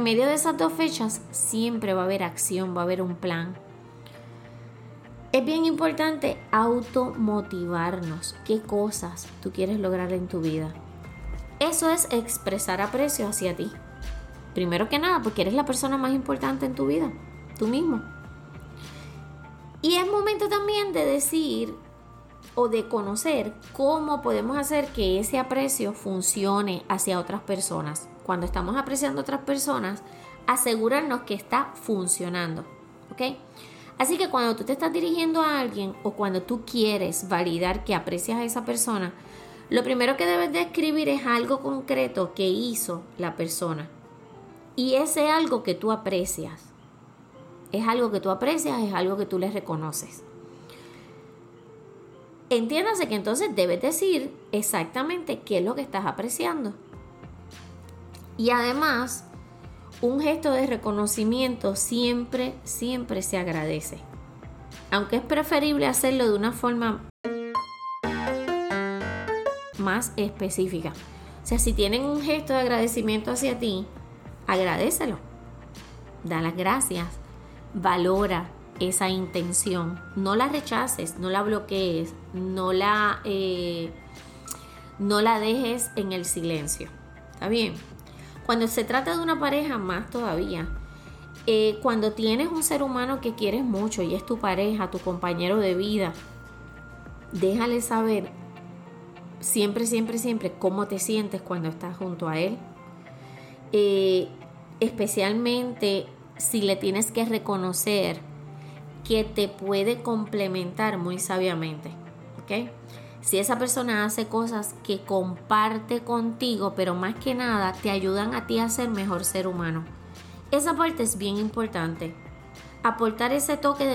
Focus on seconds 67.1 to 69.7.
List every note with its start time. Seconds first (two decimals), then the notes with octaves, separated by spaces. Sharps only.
67.25 A#3
67.55 C6
68.03 D#2
68.27 C4
68.48 F4
68.70 G3
69.00 F#1
69.28 A4
69.46 C#5